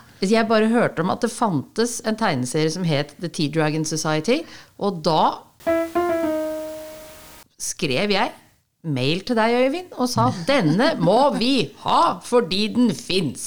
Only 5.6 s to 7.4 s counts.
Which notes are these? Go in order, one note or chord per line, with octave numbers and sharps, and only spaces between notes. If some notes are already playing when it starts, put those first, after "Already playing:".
E4
F4
E4
D#4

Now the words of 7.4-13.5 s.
skrev jeg mail til deg, Øyvind, og sa denne må vi ha fordi den fins.